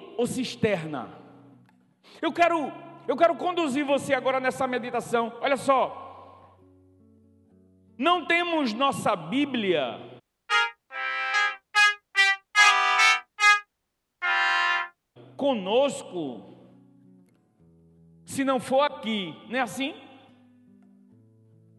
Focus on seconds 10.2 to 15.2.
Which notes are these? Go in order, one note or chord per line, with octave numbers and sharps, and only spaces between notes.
G#4 A#4
C4 E4 G4
G#4
G#4
G4
B3 E4 G4 G#4
G4 A4
G#4
G3 C4 F4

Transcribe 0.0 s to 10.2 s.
ou cisterna? Eu quero, eu quero conduzir você agora nessa meditação. Olha só, não temos nossa Bíblia